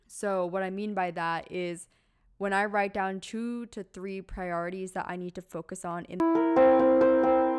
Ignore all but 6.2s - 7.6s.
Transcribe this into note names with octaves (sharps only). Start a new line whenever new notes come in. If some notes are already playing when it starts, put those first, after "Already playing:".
Already playing: E4
A#4
C4
C4
C5
C4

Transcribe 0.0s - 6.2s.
So, what I mean by that is when I write down two to three priorities that I need to focus on in